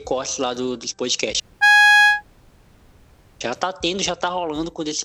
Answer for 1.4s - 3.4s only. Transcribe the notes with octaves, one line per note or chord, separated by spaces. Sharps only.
G#5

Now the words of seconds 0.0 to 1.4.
corte lá do, dos podcasts.